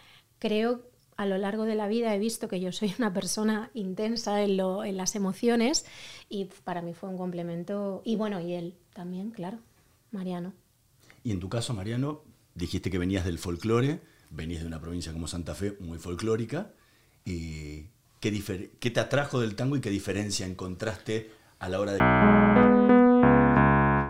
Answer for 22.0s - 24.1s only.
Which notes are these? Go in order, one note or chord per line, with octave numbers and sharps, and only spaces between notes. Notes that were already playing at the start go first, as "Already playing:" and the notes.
Already playing: B1
G#3
B3
B3
C#2
C#2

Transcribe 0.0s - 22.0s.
creo a lo largo de la vida he visto que yo soy una persona intensa en, lo, en las emociones y para mí fue un complemento, y bueno, y él también, claro, Mariano. Y en tu caso, Mariano, dijiste que venías del folclore, venías de una provincia como Santa Fe, muy folclórica. Y ¿qué, ¿Qué te atrajo del tango y qué diferencia encontraste a la hora de